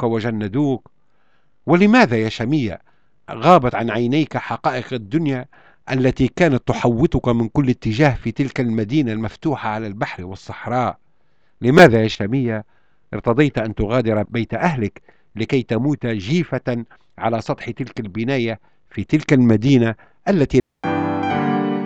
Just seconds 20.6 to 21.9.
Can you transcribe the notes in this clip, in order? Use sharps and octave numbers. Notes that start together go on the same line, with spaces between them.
G2 E3 B3 D4 G5
G5
D3 G3 A#3 F#5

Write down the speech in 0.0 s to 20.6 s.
وجندوك؟ ولماذا يا شمية غابت عن عينيك حقائق الدنيا التي كانت تحوطك من كل اتجاه في تلك المدينة المفتوحة على البحر والصحراء. لماذا يا شامية ارتضيت أن تغادر بيت أهلك لكي تموت جيفة على سطح تلك البناية في تلك المدينة التي